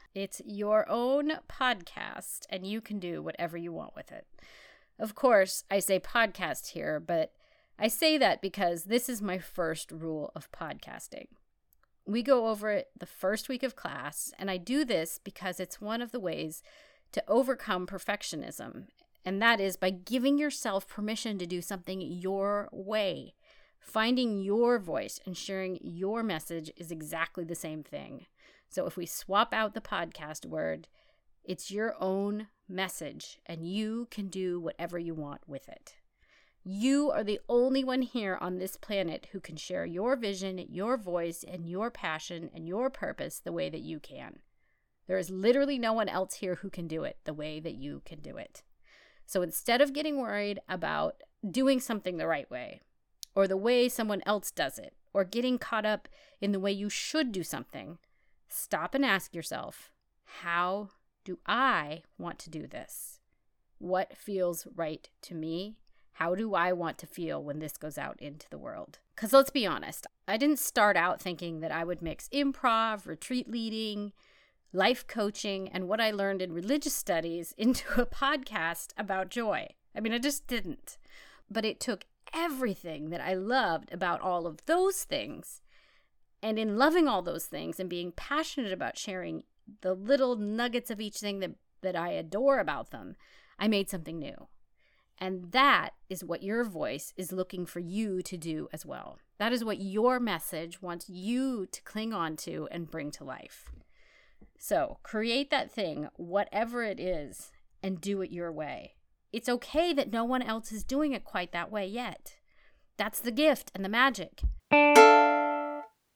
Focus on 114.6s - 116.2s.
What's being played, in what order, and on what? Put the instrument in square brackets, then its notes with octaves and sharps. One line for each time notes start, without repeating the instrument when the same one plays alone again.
[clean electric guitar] D4
[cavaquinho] A4 E5 F5